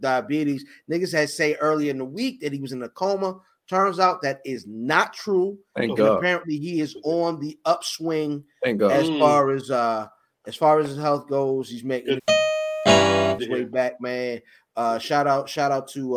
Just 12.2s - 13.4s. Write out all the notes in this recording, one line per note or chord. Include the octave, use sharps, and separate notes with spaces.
D#5
G2 E3 C#4 A#5 B5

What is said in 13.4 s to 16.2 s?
his way back, man. Uh shout out, shout out to